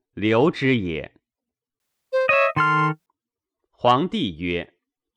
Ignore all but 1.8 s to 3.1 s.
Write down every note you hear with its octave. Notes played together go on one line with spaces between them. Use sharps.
C5
C#5 D#5 E5
D#3 A4 C6 F6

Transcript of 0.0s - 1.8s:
留之也。”